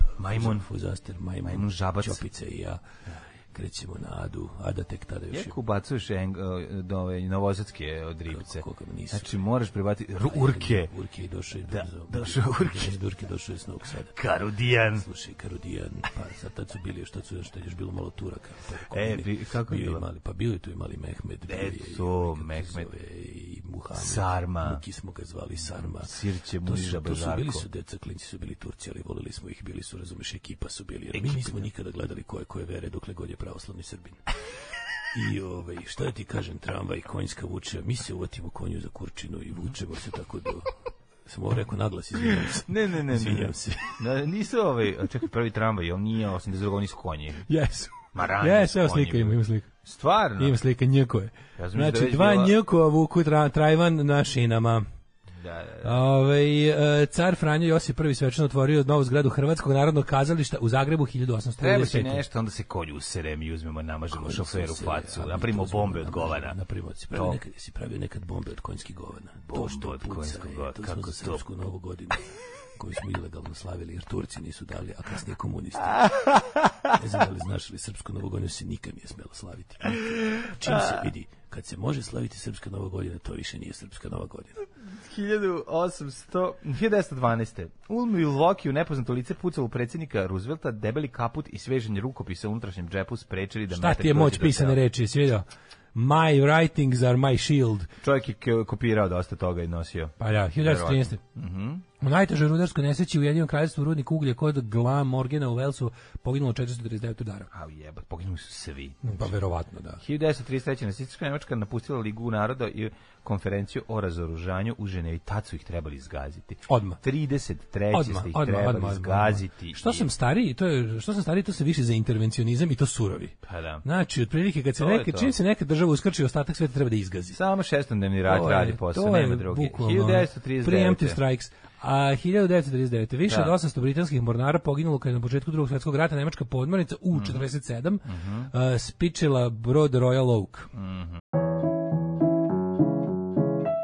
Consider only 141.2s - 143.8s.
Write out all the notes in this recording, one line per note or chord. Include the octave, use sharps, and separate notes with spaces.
E2 C#5
E3 C#4 E4
E2
E3 C#4 E4
F#2
C#3 E3 G#3 C#4
F#2
C#3 E3 G#3 C#4
E5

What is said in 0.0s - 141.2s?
majmun, fuzaster, majmun, Majmun, žabac. čopice i ja. Krećemo na Adu, Ada tek tada još je Jak ubacuješ eng, do ove novosadske od ribce? Kako ga nisu. Znači, moraš pribati urke. Urke i došao Da, došao Urke. Iz Urke došao je s Novog Sada. Karudijan. Slušaj, Karudijan, pa sad tad su bili još, tad su još, tad još bilo malo Turaka. E, bi- kako je bilo? Mali, pa bio je tu i mali Mehmed. i to, kako Mehmed. I Muhammed. Sarma. Muki smo ga zvali Sarma. Sirće To Muniža su, to su bili su deca, klinci su bili Turci, ali volili smo ih, bili su, razumeš, ekipa su bili. Jer mi nismo nikada gledali ko je koje vere dokle god je pravoslavni Srbin. I ovaj, šta da ti kažem, tramvaj, konjska vuče, mi se uvatimo konju za kurčinu i vučemo se tako do... Sam ovo rekao naglas, izvinjam se. Ne, ne, ne. ne. Izvinjam se. Da, nisu ovaj, čekaj, prvi tramvaj, on nije 82, oni su konji. Jesu. Ma ranije Jes, su evo slika ima, ima slika. Stvarno? Ima slika njekove. Ja da Znači, već dva bila- njekova vuku tra, trajvan na šinama. Da, da, da. Ove, e, car Franjo Josip I svečano otvorio novu zgradu Hrvatskog narodnog kazališta u Zagrebu Treba se 1835. nešto, onda se konju userem i uzmemo, namažemo šoferu facu, napravimo bombe od govana. Napravimo, si pravio To. nekad, si pravio nekad bombe od konjskih govana. Bombe to što od konjskog govana, kako to? srpsku novu godinu koju smo ilegalno slavili, jer Turci nisu dali, a kasnije komunisti. Ne znam da li znaš ali srpsku novu godinu se nikad nije smjela slaviti. Čim se vidi, kad se može slaviti srpska nova godina, to više nije srpska nova godina. 1800, 1912. U Milwaukee nepoznato lice pucalo u predsjednika Roosevelta, debeli kaput i sveženje rukopisa u unutrašnjem džepu sprečili da Šta ti je moć pisane reči, jesi vidio? My writings are my shield. Čovjek je kopirao dosta toga i nosio. Pa da, 1913. Mhm. U najtežoj rudarskoj nesreći u Jedinom kraljevstvu rudnik uglja kod Glam Morgana u Velsu poginulo 439 udara. A jebat, poginuli su svi. Pa verovatno, da. 1933. nacistička Nemačka napustila Ligu naroda i konferenciju o razoružanju u Ženevi. Tad su ih trebali izgaziti. Odmah. 33. Odmah, ste ih odmah, trebali odmah. izgaziti. Što i- sam stariji, to je što sam stariji, to se više za intervencionizam i to surovi. Pa da. Znači, otprilike kad se To neka čim se neka država uskrči, ostatak sveta treba da izgazi. Samo šestodnevni rad radi posao, nema drugi. bukvalno 1939. Preemptive strikes. A 1939. Više Da. od 800 britanskih mornara poginulo kad je na početku drugog svjetskog rata nemačka podmornica Mhm. U-47 uh, spičila brod Royal Oak.